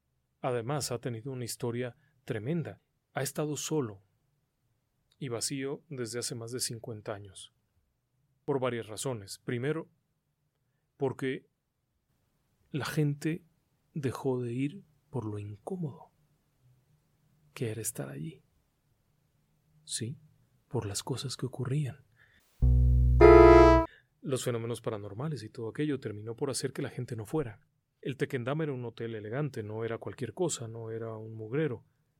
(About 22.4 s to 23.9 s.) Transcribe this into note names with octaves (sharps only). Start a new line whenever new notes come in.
B1
E4 F4 G#4 A4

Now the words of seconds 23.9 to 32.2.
Los fenómenos paranormales y todo aquello terminó por hacer que la gente no fuera. El Tequendama era un hotel elegante, no era cualquier cosa, no era un mugrero.